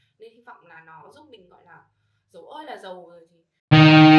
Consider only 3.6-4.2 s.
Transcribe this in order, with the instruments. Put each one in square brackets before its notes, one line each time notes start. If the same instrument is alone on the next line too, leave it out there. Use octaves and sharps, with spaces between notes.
[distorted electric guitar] D#3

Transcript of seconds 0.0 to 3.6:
nên hy vọng là nó giúp mình gọi là giàu ơi là giàu rồi thì